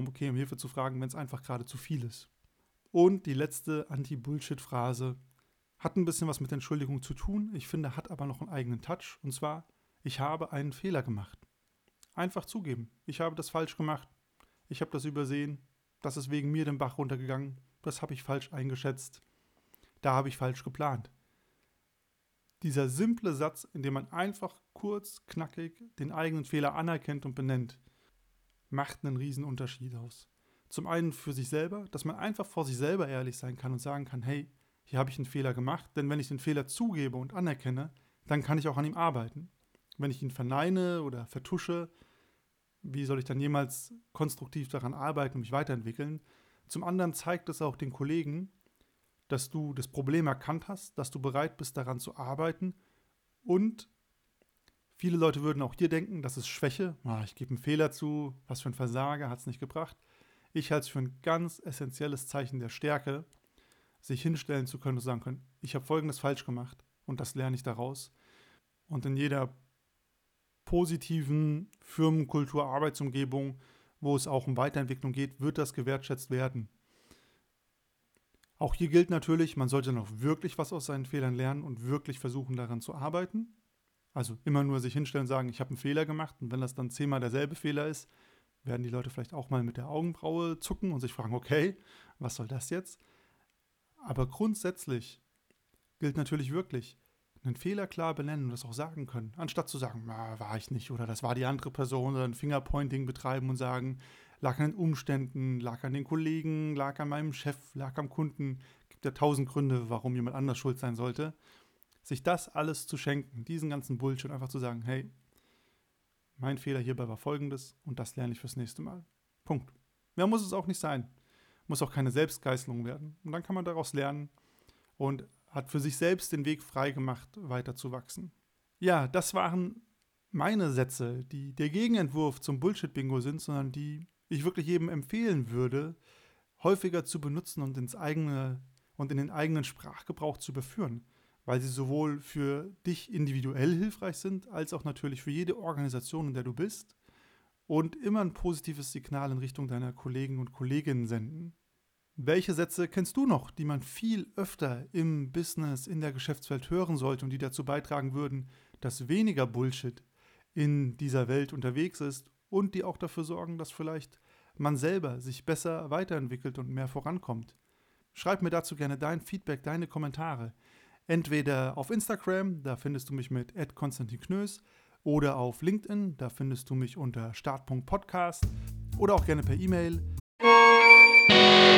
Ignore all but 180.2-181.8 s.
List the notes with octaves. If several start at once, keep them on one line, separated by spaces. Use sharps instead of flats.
A#3 C#6
D7
G#3 F#4 B4